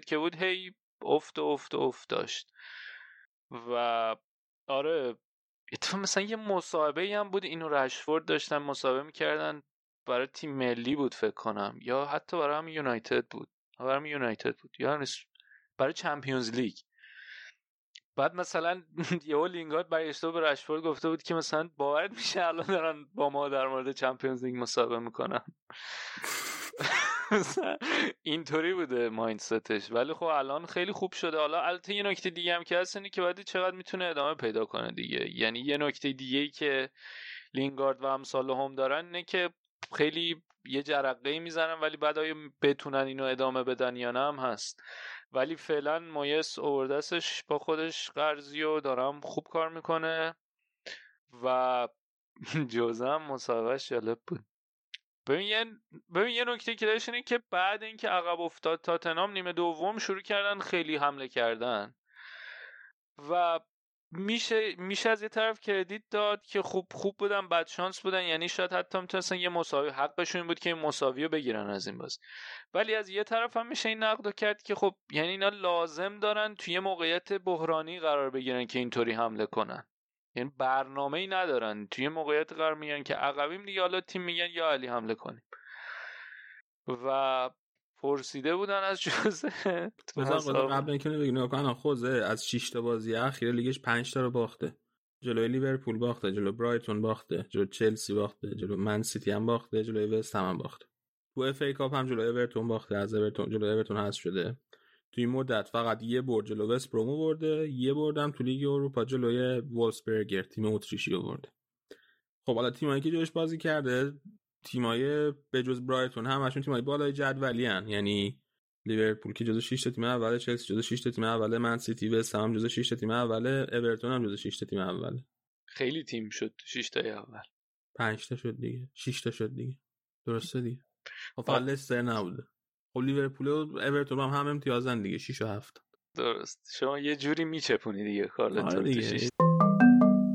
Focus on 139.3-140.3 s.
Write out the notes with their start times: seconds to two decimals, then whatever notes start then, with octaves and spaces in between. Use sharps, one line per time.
139.40 E3
139.60 G3
139.80 B3
140.01 G3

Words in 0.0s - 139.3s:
که بود هی افت افت افت داشت. و آره تو مثلا یه مصاحبه هم بود اینو رشفورد داشتن مصاحبه می‌کردن برای تیم ملی بود فکر کنم یا حتی برای هم یونایتد بود برای هم یونایتد بود یا برای چمپیونز لیگ. بعد مثلا یهو لینگارد برگشته به رشفورد گفته بود که مثلا باورت میشه الان دارن با ما در مورد چمپیونز لیگ مصاحبه می‌کنن. اینطوری بوده مایندستش. ولی خب الان خیلی خوب شده. حالا البته یه نکته دیگه هم که هست اینه که بعد چقدر می‌تونه ادامه پیدا کنه دیگه. یعنی یه نکته دیگه که لینگارد و امثال هم دارن اینه که خیلی یه جرقه می‌زنن ولی بعد آیا بتونن اینو ادامه بدن یا نه هم هست. ولی فعلا مایس اووردستش با خودش قرضی و دارم خوب کار می‌کنه و جوزه هم مصاحبهش جالب بود. ببین یه ببین یه نکته که داشت اینه که بعد اینکه عقب افتاد تاتنام نیمه دوم شروع کردن خیلی حمله کردن. و میشه میشه از یه طرف کردیت داد که خوب خوب بودن بد شانس بودن. یعنی شاید حتی می‌تونستن یه مساوی حقشون بود که این مساوی رو بگیرن از این باز ولی از یه طرف هم میشه این نقد کرد که خب یعنی اینا لازم دارن توی یه موقعیت بحرانی قرار بگیرن که اینطوری حمله کنن. یعنی برنامه ای ندارن. توی موقعیت قرار میگن که عقبیم دیگه حالا تیم میگن یا علی حمله کنیم. و پرسیده بودن از جوزه. قبل اینکه بگیم کنم خوزه از 6 تا بازی اخیر لیگش 5 تا رو باخته. جلوی لیورپول باخته جلو برایتون باخته جلو چلسی باخته جلو من سیتی هم باخته جلوی وست هم, هم باخته. تو FA Cup هم جلو اورتون باخته از اورتون جلو اورتون حذف شده. تو این مدت فقط یه برد جلو وست برومو برده یه بردم تو لیگ اروپا جلوی وولسبرگر تیم اتریشی برده. خب حالا تیمایی که جلوش بازی کرده تیمای به جز برایتون همشون تیمای بالای جدولی هن. یعنی لیورپول که جزو 6 تیم اول چلسی جزو 6 تیم اول من سیتی و هم جزو 6 تیم اول اورتون هم جزو 6 تیم اول. خیلی تیم شد 6 تا اول. 5 تا شد دیگه. 6 تا شد دیگه. درسته دیگه. خب لستر نبوده. خب لیورپول و اورتون هم هم امتیازن دیگه 6 و 7 درست. شما یه جوری میچپونی دیگه کارلتون آره دیگه.